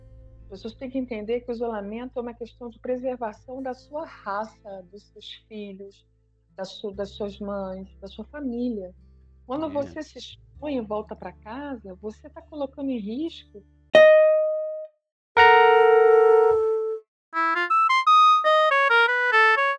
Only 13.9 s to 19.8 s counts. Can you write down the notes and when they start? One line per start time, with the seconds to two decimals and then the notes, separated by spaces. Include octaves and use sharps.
13.95 D#5
15.37 A4 A#4 F#5 A#5
17.34 E4
17.55 F4
17.70 E6
17.89 C6
18.07 D#6
18.45 D#5
18.71 C#5
18.90 A#4
19.08 B4
19.32 A4
19.57 C#5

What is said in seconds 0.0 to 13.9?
As pessoas têm que entender que o isolamento é uma questão de preservação da sua raça, dos seus filhos, das, das suas mães, da sua família. Quando é. você se expõe e volta para casa, você está colocando em risco